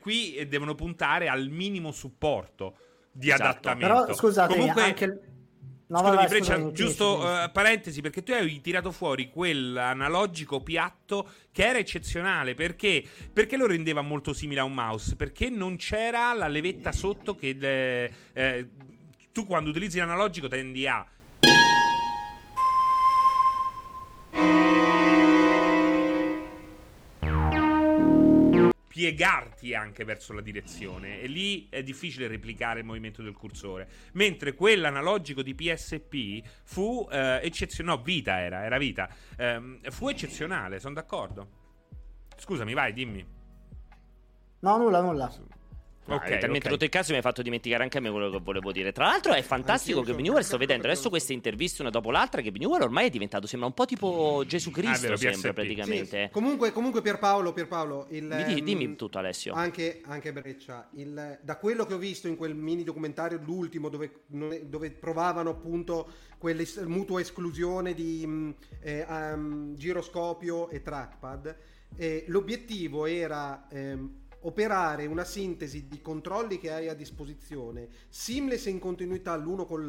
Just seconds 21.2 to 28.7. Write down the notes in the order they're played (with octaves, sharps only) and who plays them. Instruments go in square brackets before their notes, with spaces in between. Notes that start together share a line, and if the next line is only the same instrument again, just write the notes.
[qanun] G#5 A#5
[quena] C6
[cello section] F3 D#4 E4 F#4 B4 C5
[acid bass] D#2
D#4
[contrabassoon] D#1
[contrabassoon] A#2 [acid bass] F3